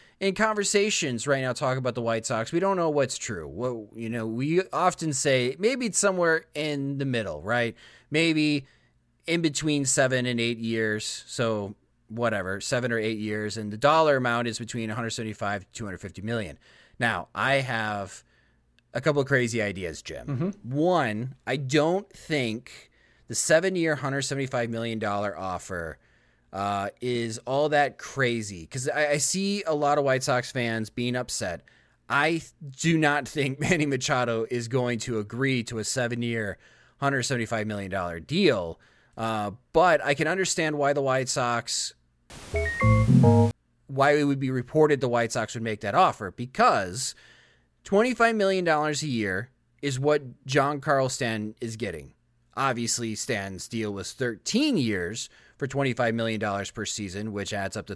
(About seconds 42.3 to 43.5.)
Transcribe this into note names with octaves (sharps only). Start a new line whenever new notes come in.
D#2 G#4 E5 C#7
A#6
A#1 A2 A3 C5 C#6 C7
C3 F3 G#3 A3 B3
G#2 A#3 A#4 D#5 G#5 A#5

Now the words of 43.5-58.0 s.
why it would be reported the White Sox would make that offer because $25 million a year is what Giancarlo Stanton is getting. Obviously, Stanton's deal was 13 years for $25 million per season, which adds up to